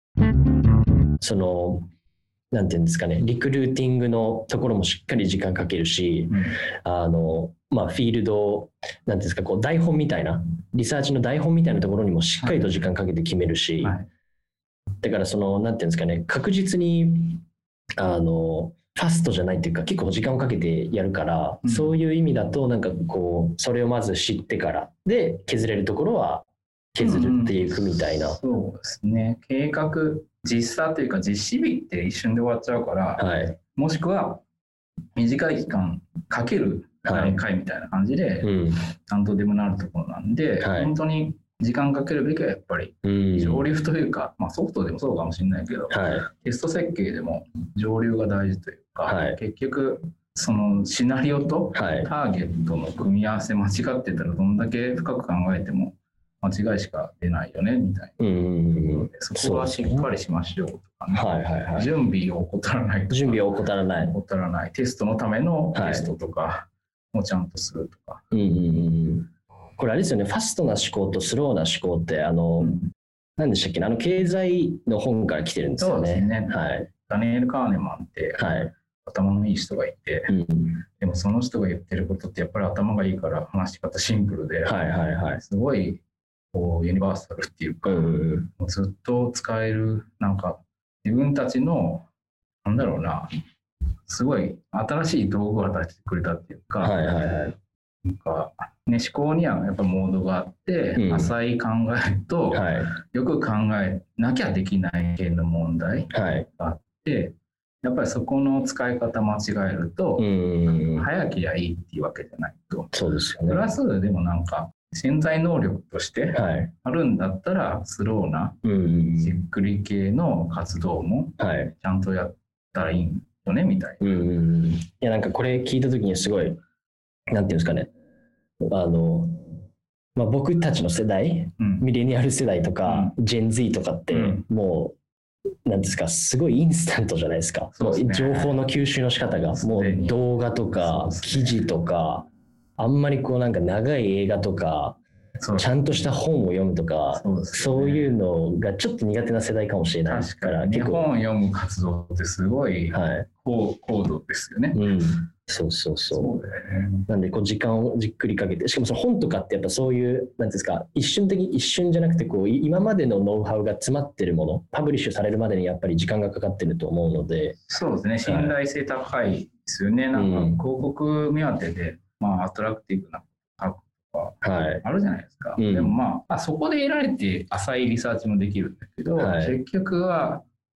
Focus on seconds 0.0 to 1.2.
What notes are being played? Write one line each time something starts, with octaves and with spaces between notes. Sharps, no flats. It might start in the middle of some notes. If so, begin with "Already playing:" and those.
G1 G2 A3
C#2 C3
D2 C4
C#2 A2
B1 E2 A2 C#3
D2